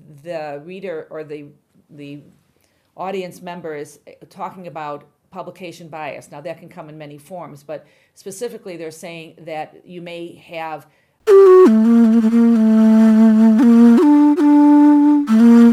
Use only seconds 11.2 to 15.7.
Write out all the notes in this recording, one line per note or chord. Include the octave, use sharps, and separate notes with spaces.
A4
G4
F#4
A3
A#3
A3
A#3
A3
A#3
A3
D4
A#3
F#4
D4
F#4
D4
A3
A#3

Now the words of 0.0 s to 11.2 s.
the reader or the the audience member is talking about publication bias. Now that can come in many forms, but specifically they're saying that you may have